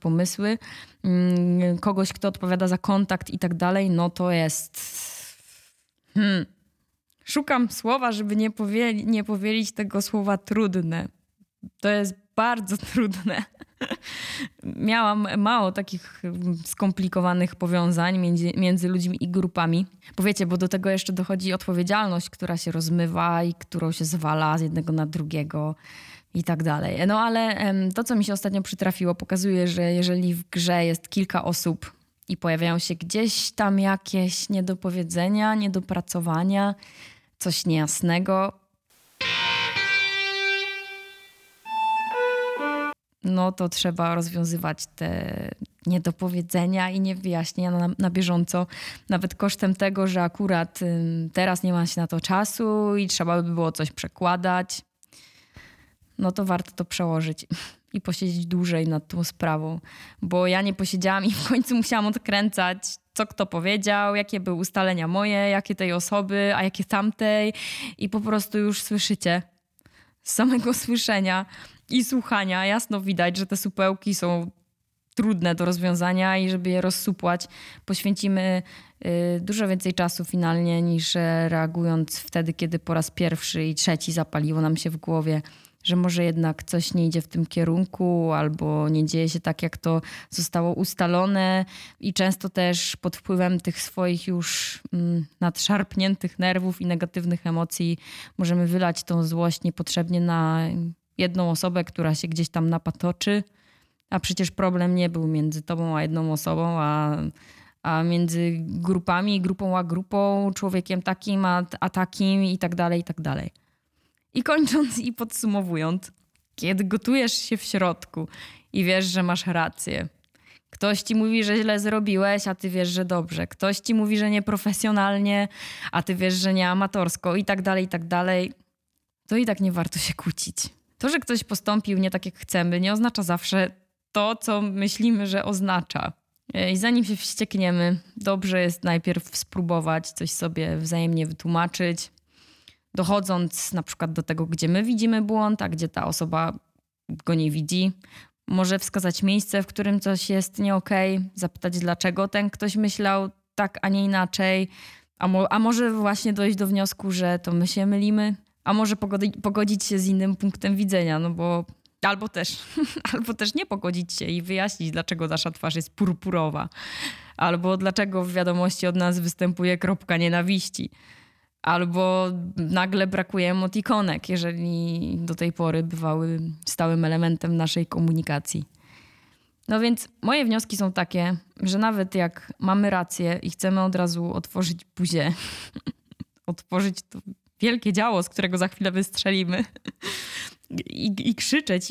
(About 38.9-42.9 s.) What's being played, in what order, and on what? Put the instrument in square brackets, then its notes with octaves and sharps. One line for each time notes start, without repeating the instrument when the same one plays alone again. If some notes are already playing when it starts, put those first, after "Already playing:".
[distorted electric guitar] A#4 C5
G4
[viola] A5
B4
D4